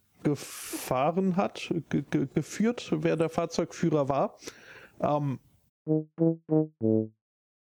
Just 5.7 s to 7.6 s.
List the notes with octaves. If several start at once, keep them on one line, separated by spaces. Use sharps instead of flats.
D#3
E3
D#3
A2